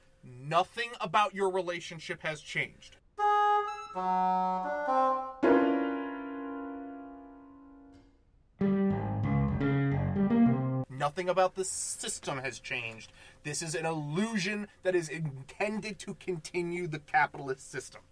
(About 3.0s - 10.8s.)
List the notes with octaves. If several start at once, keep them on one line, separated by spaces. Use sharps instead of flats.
G#4
E6
F#3
D4
C4
C#4 D4 E4 F4 A#4 B4
G3
G#1
C#2
F1
C#3
F#1
G3
A#3
C3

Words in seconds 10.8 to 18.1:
Nothing about the system has changed. This is an illusion that is intended to continue the capitalist system.